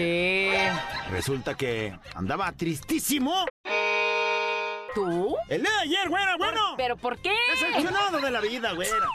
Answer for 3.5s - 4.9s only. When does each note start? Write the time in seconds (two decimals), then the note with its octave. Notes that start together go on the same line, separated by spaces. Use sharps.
3.66 G#3 A#4